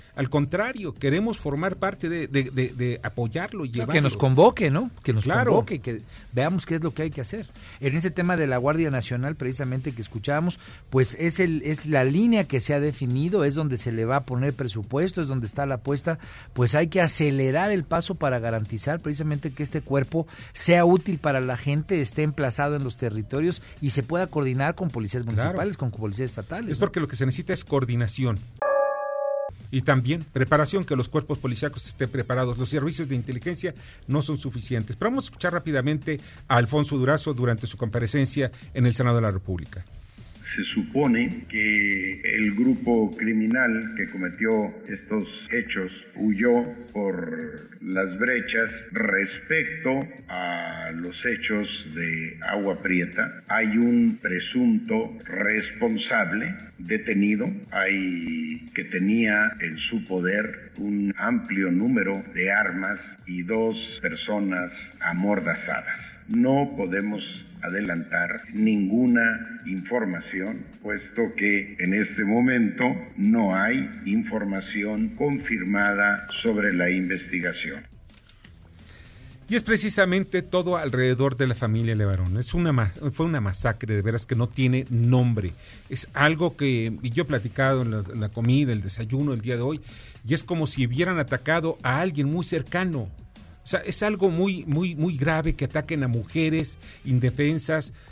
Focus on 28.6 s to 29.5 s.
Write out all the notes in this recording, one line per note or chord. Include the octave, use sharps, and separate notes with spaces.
C#5 D5 G#5